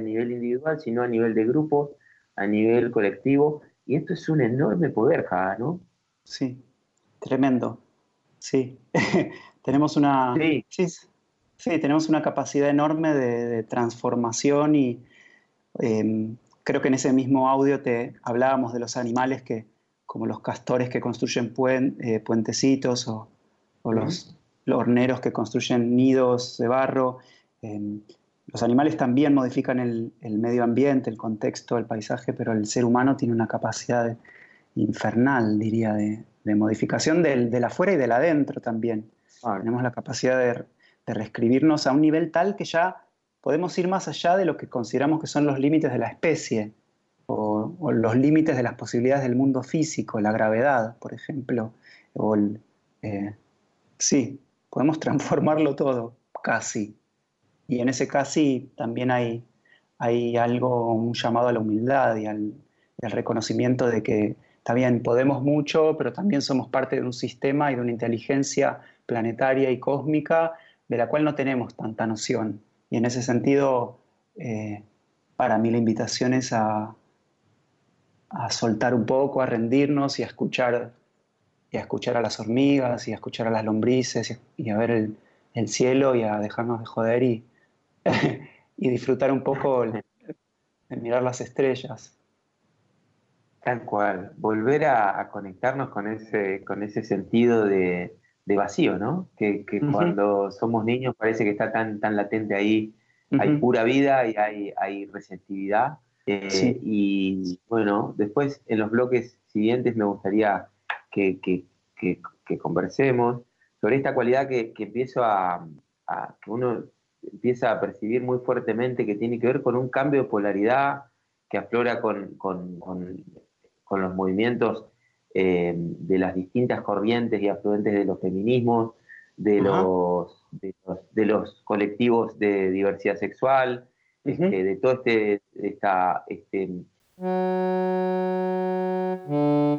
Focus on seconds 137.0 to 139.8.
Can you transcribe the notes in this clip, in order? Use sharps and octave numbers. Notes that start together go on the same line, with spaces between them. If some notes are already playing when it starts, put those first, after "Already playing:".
F#3
D3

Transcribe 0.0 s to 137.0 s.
nivel individual, sino a nivel de grupo, a nivel colectivo. Y esto es un enorme poder, Jada, ¿no? Sí, tremendo. Sí, tenemos una... Sí. sí. tenemos una capacidad enorme de, transformación y em, creo que en ese mismo audio te hablábamos de los animales que, como los castores que construyen eh, puentecitos o o los, horneros que construyen nidos de barro. Em, los animales también modifican el, medio ambiente, el contexto, el paisaje, pero el ser humano tiene una capacidad infernal, diría, de, modificación del, del, afuera y del adentro también. Tenemos la capacidad de, reescribirnos a un nivel tal que ya podemos ir más allá de lo que consideramos que son los límites de la especie o, los límites de las posibilidades del mundo físico, la gravedad, por ejemplo, o el, eh, Sí, podemos transformarlo todo, casi. Y en ese casi también hay, algo, un llamado a la humildad y al, reconocimiento de que está bien, podemos mucho, pero también somos parte de un sistema y de una inteligencia planetaria y cósmica de la cual no tenemos tanta noción. Y en ese sentido, eh, para mí la invitación es a, a soltar un poco, a rendirnos y a escuchar, y a escuchar a las hormigas y a escuchar a las lombrices y, a ver el, cielo y a dejarnos de joder y, y disfrutar un poco de mirar las estrellas. Tal cual, volver a, conectarnos con ese, con ese sentido de, vacío, ¿no? Que, cuando somos niños parece que está tan, tan latente ahí, hay pura vida y hay, hay receptividad. Eh, y bueno, después en los bloques siguientes me gustaría que, conversemos sobre esta cualidad que, empiezo a, que uno empieza a percibir muy fuertemente que tiene que ver con un cambio de polaridad que aflora con, los movimientos eh, de las distintas corrientes y afluentes de los feminismos, de los, de los, de los colectivos de diversidad sexual, este, de toda este, esta, este,